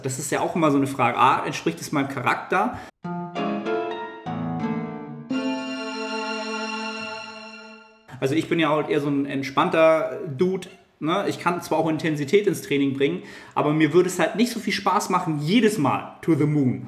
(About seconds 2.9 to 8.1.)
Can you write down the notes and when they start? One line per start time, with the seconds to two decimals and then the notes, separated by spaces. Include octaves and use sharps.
3.04 F3
3.35 G#3 C#4 E4 G#4 D5 F5
3.66 E4 F4 A4
3.91 A#5
4.26 E2 A2 F#5
4.60 D3 A3 A#3
5.31 A3 C4 F6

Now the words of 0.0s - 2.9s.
Das ist ja auch immer so eine Frage. A, entspricht es meinem Charakter?